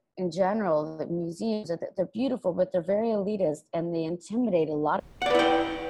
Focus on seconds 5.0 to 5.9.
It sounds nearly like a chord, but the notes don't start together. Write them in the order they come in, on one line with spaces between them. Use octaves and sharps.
F#5 D5 B4 E4 G5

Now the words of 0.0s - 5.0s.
in general the museums they're beautiful but they're very elitist and they intimidate a lot